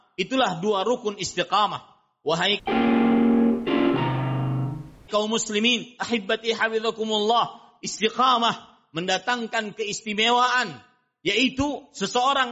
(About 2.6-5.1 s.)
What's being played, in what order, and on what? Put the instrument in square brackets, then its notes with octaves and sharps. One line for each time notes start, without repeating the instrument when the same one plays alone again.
[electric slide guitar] A#3 C#4 F4 G4 G#4 G5
C#4 D4 F4 G4
C3 D#3 G#5 A#5